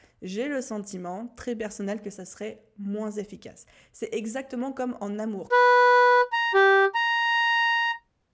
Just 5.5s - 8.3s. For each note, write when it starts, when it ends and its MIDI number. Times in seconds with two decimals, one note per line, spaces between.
5.52 6.21 71
6.32 6.52 82
6.54 6.85 67
6.95 7.91 82